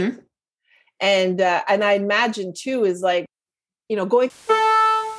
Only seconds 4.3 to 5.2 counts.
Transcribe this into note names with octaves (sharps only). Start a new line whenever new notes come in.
A4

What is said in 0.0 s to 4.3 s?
Mm-hmm. And uh, and I imagine too is like, you know, going